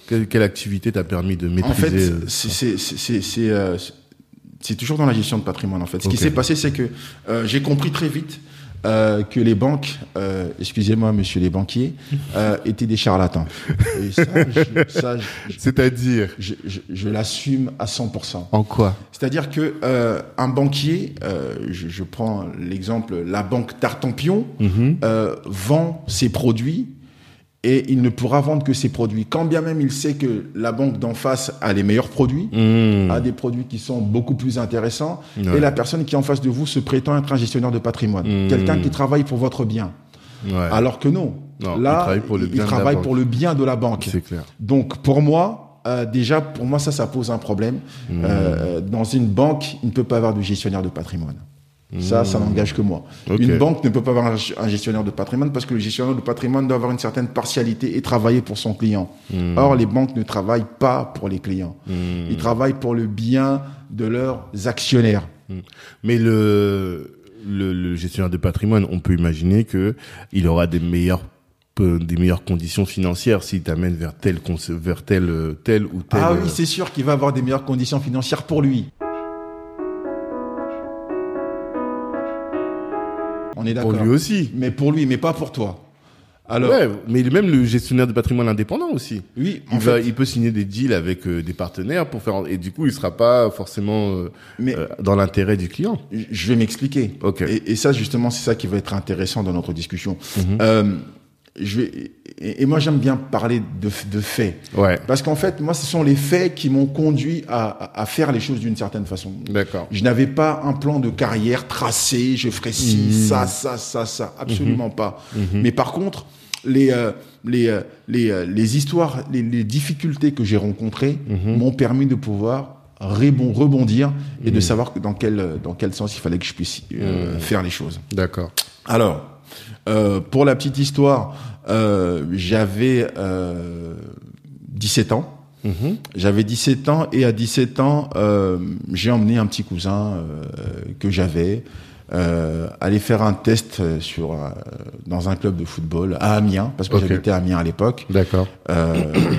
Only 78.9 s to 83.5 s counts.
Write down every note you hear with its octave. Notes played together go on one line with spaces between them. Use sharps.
E4 G#4
D#4 F#4
C#4 E4
B3 D#4
C#4 E4
C#4 E4
D#4 F#4
C#4 E4
B3 D#4
C#4 E4
D#4 F#4
E4 G#4
E4 G#4